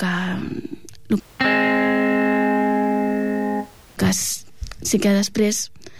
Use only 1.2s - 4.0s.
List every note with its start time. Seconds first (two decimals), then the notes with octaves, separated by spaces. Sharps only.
1.41 G#3 C4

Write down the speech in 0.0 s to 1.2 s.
que, el